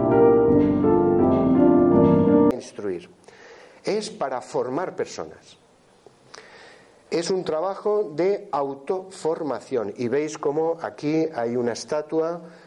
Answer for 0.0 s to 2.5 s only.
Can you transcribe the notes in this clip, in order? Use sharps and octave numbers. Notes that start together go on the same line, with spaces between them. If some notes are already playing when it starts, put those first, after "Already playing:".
Already playing: C2 A#2 D4 E4 F4 G4
G4 A#4
G1 F2 D3
F4 A4
F1 F2 C3 E4 G4
D4 F4
A1 G2 E3 A#3 D4
A#3 D4